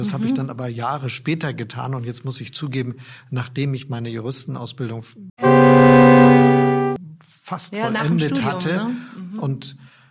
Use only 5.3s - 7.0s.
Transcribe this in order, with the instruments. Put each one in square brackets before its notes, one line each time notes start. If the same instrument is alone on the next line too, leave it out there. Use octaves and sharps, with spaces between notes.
[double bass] C#3 [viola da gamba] B3 [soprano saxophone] G4 [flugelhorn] C5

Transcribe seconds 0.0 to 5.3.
Das mhm. habe ich dann aber Jahre später getan und jetzt muss ich zugeben, nachdem ich meine Juristenausbildung